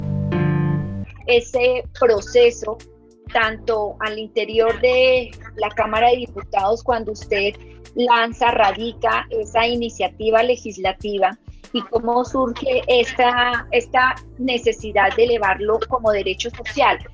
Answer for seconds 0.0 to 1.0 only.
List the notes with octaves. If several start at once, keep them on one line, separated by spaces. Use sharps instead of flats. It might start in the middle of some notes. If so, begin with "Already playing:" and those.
Already playing: G2 D3
D3 F3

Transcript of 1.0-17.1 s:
ese proceso, tanto al interior de la Cámara de Diputados, cuando usted lanza, radica esa iniciativa legislativa y cómo surge esta, esta necesidad de elevarlo como derecho social.